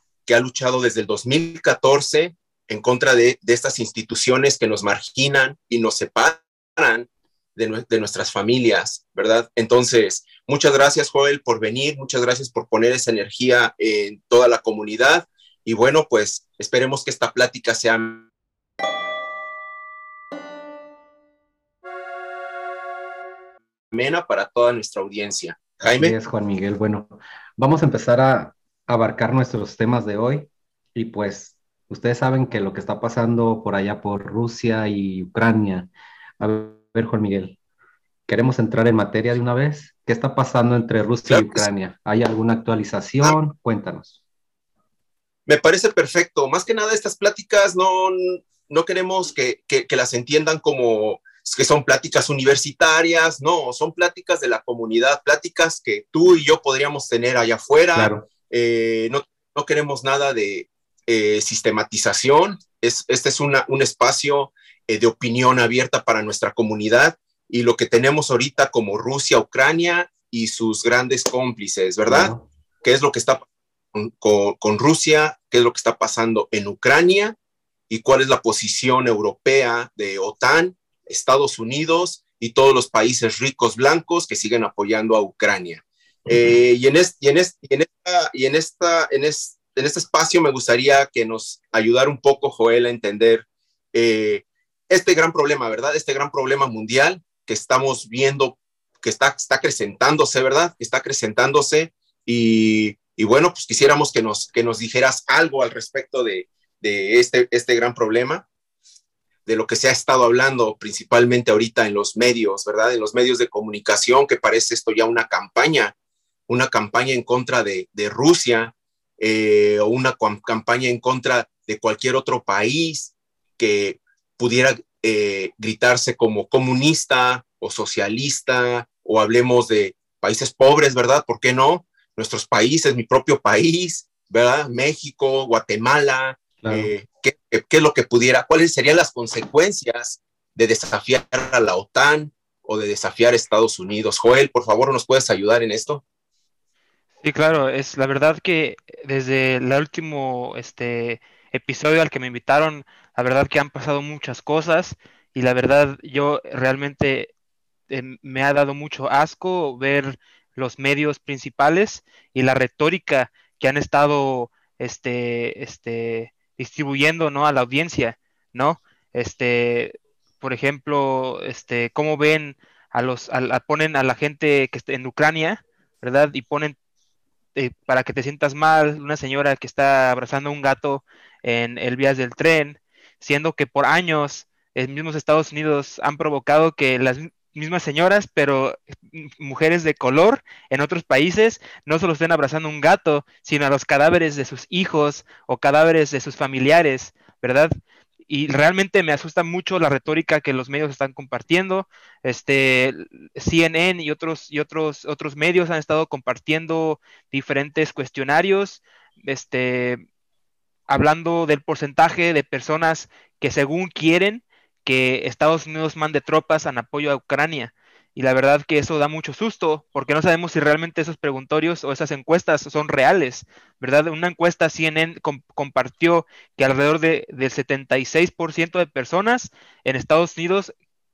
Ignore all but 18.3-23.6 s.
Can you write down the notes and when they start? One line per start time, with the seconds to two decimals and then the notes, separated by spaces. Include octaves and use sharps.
18.79 D#5 G5 D6 B6
20.32 D4
21.84 F#4 C#5 F5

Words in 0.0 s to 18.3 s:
que ha luchado desde el 2014 en contra de, estas instituciones que nos marginan y nos separan de, de, nuestras familias, ¿verdad? Entonces, muchas gracias, Joel, por venir, muchas gracias por poner esa energía en toda la comunidad y bueno, pues esperemos que esta plática sea